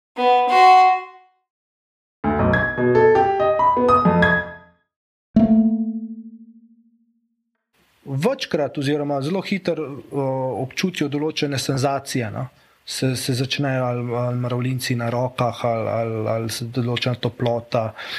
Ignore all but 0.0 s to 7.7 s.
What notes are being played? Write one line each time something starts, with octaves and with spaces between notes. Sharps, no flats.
B3
F#4 C6
D2
B1
G#6
B2
A4
G4
D#5
B5
B3
D#6
F2
G#6
A3 A#3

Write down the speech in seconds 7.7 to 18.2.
večkrat, oziroma zelo hitro občutijo določene senzacije. No? Se, se začnejo ali, ali mravljinci na rokah, ali, ali, ali se določena toplota,